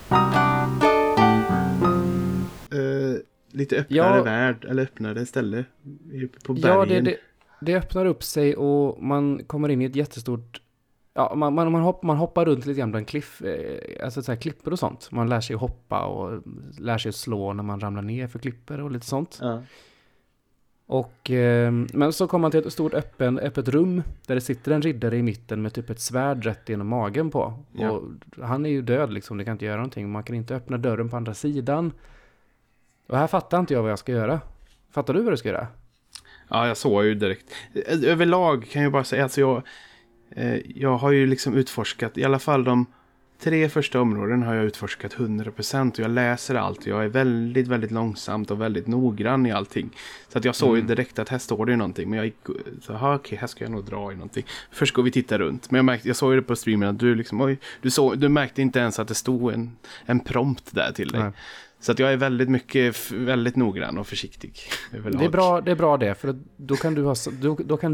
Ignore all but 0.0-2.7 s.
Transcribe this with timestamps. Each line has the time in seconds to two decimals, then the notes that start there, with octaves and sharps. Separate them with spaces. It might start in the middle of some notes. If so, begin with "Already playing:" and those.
0.11 C2 G3 F#4 A#5 D#6
0.32 F#2 D4 F#5
0.81 D4 A4 D#5
1.17 A2 G4 F#5 A5
1.49 F#2 A2 C3
1.81 F3 D#6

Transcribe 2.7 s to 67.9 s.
Uh, lite öppnare ja. värld, eller öppnare ställe. På bergen. Ja, det, det, det, öppnar upp sig och man kommer in i ett jättestort... Ja, man, man, man, hopp, man hoppar runt lite grann bland kliff, eh, alltså så här klippor och sånt. Man lär sig att hoppa och lär sig att slå när man ramlar ner för klippor och lite sånt. Ja. Och, eh, men så kommer man till ett stort öppen, öppet rum där det sitter en riddare i mitten med typ ett svärd rätt genom magen på. Ja. Och han är ju död liksom, det kan inte göra någonting. Man kan inte öppna dörren på andra sidan. Och här fattar inte jag vad jag ska göra. Fattar du vad du ska göra? Ja, jag såg ju direkt. Överlag kan jag bara säga, alltså jag, jag har ju liksom utforskat, i alla fall de tre första områden har jag utforskat 100% och jag läser allt. Jag är väldigt, väldigt långsamt och väldigt noggrann i allting. Så att jag såg mm. ju direkt att här står det någonting. Men jag gick så här, okej, här ska jag nog dra i någonting. Först går vi titta runt. Men jag, märkte, jag såg ju det på streamen att du liksom, oj, du, såg, du märkte inte ens att det stod en, en prompt där till dig. Nej. Så att jag är väldigt mycket, väldigt noggrann och försiktig. Det är, bra, det är bra det, för då kan, du ha, då, då, kan